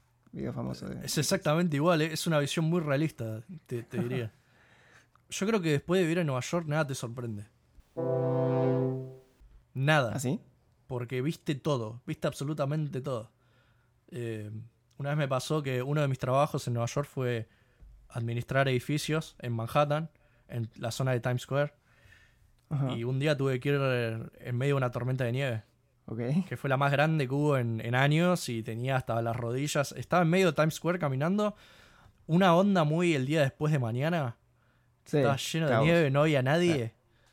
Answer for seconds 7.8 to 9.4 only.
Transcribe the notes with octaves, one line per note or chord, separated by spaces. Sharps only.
C3 E3